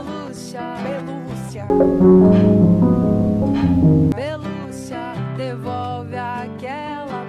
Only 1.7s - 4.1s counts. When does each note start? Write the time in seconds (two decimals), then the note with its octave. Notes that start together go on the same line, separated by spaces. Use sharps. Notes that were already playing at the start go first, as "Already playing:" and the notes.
Already playing: F#3 C#4 G#4
1.80 C#5
2.00 F#3
2.21 G#2
2.41 G#2
2.61 F3
2.82 B3
3.02 G#2
3.22 G#2
3.42 C#4
3.62 F2
3.82 D#3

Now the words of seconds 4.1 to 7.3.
Pelúcia, devolve aquela